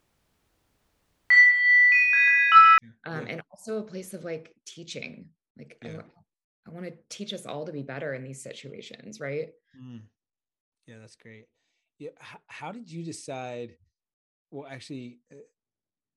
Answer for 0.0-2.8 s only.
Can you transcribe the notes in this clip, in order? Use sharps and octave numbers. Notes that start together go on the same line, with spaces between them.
B6
D#7
G#6
G#6
E6